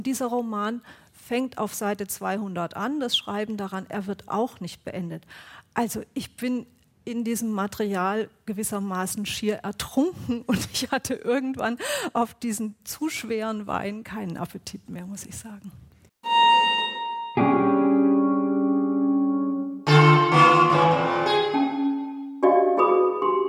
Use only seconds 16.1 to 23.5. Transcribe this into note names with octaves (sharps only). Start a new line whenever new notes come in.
A#5
G3 C#4 D4 G4 G#4
D3 F4 A4
D#3 A#3 F4
G#2 E3 E4
F2 A#2
G#4
C#4 G5 A5
F#4 G4 D5 D#5 F5
E4 F#4 G#4 B4 B5 D#6
G4 C6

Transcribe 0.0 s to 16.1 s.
Dieser Roman fängt auf Seite 200 an, das Schreiben daran, er wird auch nicht beendet. Also ich bin in diesem Material gewissermaßen schier ertrunken und ich hatte irgendwann auf diesen zu schweren Wein keinen Appetit mehr, muss ich sagen.